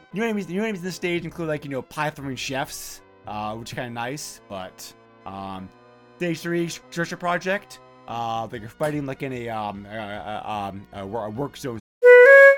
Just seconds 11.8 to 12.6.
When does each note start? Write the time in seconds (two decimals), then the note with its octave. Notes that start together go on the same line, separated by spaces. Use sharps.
12.03 B4
12.26 C#5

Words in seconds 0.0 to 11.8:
New enemies, new enemies in the stage include like you know python chefs, uh, which is kind of nice. But um, stage three structure project. Uh, like you're fighting like in a um uh, uh, um a, a work zone